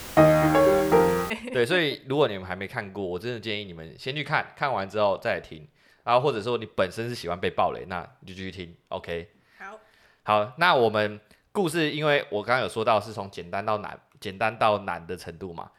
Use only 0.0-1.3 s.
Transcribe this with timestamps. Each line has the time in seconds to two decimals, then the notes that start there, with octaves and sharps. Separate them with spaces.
0.17 D#2 D#5
0.42 D#3
0.55 C#5
0.66 G3
0.92 F2 A#4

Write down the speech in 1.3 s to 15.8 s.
对，所以如果你们还没看过，我真的建议你们先去看看完之后再来听，然后或者说你本身是喜欢被爆雷，那你就继续听，OK？好，好，那我们故事，因为我刚刚有说到是从简单到难，简单到难的程度嘛。